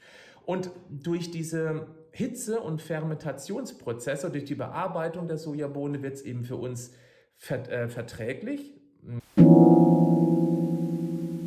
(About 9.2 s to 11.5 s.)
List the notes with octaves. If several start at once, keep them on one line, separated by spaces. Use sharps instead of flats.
E3 F3 A#3 B3 C#4 D#4